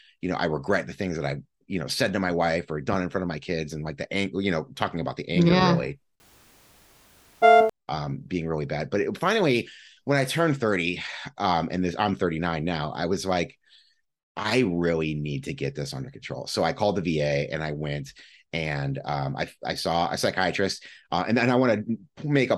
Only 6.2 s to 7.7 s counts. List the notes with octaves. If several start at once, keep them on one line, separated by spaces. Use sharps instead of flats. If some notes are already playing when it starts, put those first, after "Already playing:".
A3 F5